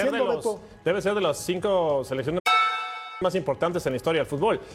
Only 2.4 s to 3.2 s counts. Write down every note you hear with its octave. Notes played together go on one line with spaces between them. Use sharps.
F#5 A5 E6 G6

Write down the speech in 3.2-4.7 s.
más importantes en la historia del fútbol.